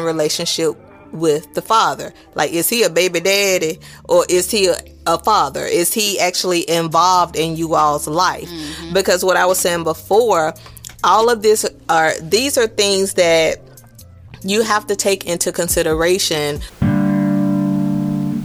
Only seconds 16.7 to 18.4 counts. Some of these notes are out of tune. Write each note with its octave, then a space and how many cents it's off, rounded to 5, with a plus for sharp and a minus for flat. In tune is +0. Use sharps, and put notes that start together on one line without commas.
D3 +0 G3 +0 A#3 -35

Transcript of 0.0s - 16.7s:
relationship with the father? Like, is he a baby daddy or is he a, a father? Is he actually involved in you all's life? Mm-hmm. Because what I was saying before all of this are these are things that you have to take into consideration